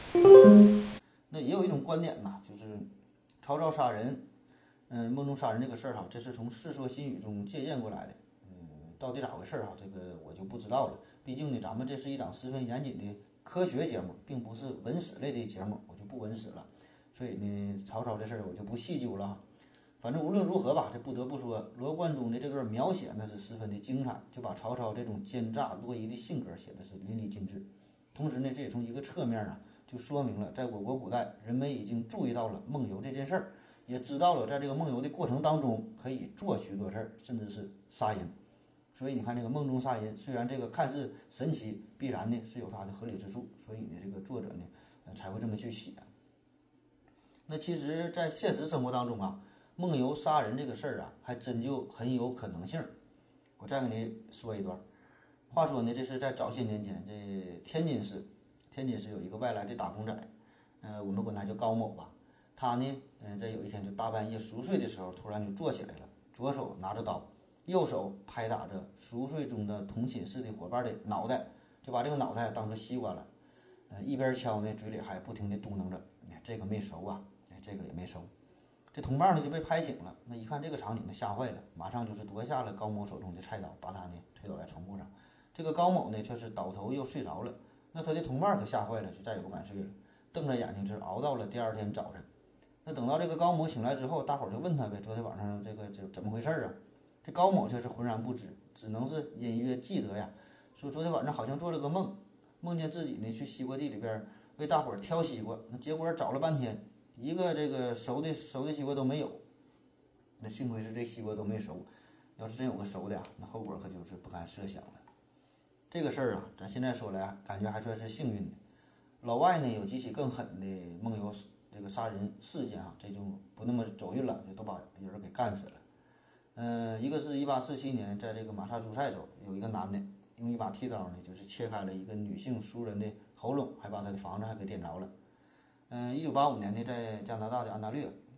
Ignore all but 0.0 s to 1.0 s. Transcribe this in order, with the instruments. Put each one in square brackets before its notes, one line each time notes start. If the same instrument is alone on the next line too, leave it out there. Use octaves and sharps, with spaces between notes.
[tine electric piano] F4
G4
C5
G#3